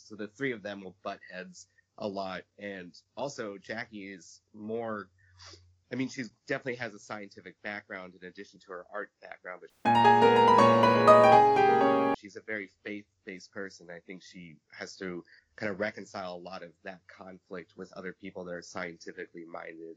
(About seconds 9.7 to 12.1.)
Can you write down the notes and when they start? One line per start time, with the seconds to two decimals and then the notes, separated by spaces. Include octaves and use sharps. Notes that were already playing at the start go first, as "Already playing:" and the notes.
9.85 A#2 G#5
9.95 A#5
10.04 G#4 G#5
10.22 B3 A#4 A#5
10.36 A#5
10.48 B5
10.58 A#2 C#5 C#6
10.83 B4 B5
10.95 G#3
11.07 D#5 D#6
11.24 G5
11.32 C#3 G#4 G#5
11.56 G4 G5
11.68 A#3
11.81 C#4 C#5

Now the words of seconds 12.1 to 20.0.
she's a very faith-based person. I think she has to kind of reconcile a lot of that conflict with other people that are scientifically minded,